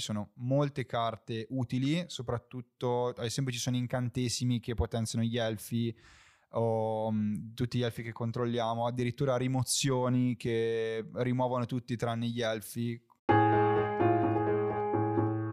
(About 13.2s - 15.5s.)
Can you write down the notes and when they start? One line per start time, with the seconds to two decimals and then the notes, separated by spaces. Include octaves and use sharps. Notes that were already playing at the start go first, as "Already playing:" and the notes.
13.29 A2 G#4
13.52 G#3
13.76 G#3
14.00 A2 F4
14.23 A2
14.35 G#4
14.47 G#3
14.70 G#3
14.93 A2
15.17 A2